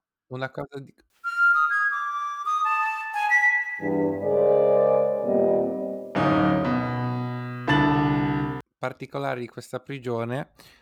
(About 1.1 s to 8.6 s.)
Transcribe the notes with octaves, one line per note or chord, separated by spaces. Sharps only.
F6
D#6
G#6
D6
D#6
A5
G#5
B6
E2 G2
C#3 G#3 A#4 C5 D5
D#2 A#2 G3 B3 C4 D#5
D1 F#2 C#4 D#4
B2
C2 D3 A5 A6 F#7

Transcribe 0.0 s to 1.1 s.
una cosa di